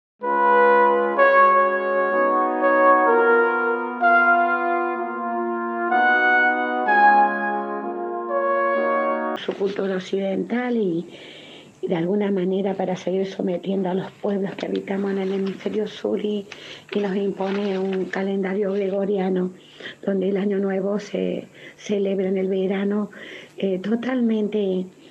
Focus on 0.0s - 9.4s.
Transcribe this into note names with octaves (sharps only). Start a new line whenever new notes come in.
G#3 C#4 F4 B4
G#3 C#4 F#4 C#5
C#5
B3 D#4 F#4
C#5
B3 F4 A#4
B3 F4 F5
A#3 F4
B3 D#4 F#4 F#5
G#3 C#4 F4 G#5
A#3 F4
C#5
A#3 D#4 F#4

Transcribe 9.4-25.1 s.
su cultura occidental y, de alguna manera para seguir sometiendo a los pueblos que habitamos en el hemisferio sur y, nos impone un calendario gregoriano donde el año nuevo se celebra en el verano eh, totalmente